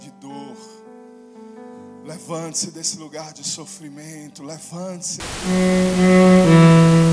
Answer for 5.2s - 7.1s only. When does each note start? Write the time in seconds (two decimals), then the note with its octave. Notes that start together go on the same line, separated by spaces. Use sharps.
5.44 F#3
5.96 F#3
6.48 E3